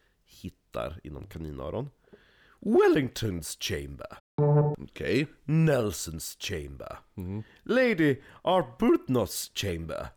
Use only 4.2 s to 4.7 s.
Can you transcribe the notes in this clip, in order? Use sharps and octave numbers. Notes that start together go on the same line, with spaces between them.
D3